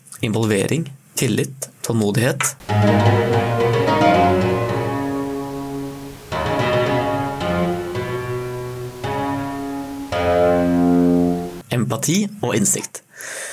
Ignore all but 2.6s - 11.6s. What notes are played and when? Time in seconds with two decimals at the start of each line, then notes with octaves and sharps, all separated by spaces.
2.69 G#2 G#3
2.82 G#3
2.87 A#2 A#3
3.00 A#3
3.05 B2 B3
3.33 A#2 A#3
3.60 B2 B3
3.73 C#3 C#4
3.87 D#3 D#4
4.01 F3 F4
4.14 F#2 F#3
4.41 A#2
4.69 C#3
6.32 D#2 D#3
6.46 C#3
6.59 B2
6.73 B2
6.86 C#3
7.40 F2 F3
7.95 B2
9.04 C#3
10.12 F2 F3